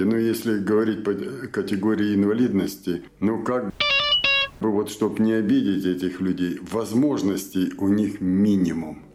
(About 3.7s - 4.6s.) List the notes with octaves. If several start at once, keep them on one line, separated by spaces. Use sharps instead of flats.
D5
C#5
D5
C#5